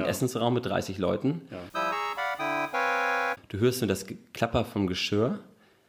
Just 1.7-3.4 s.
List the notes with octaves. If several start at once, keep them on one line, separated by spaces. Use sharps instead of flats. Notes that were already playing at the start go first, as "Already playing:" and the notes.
F3 G3 E4 D#6 E6 G6
G#4 A#5 C#6 E6
D5 F5 F#5 B5
D3 E4 G5 D#6
C4 B4 C#5 F5 G5 G#5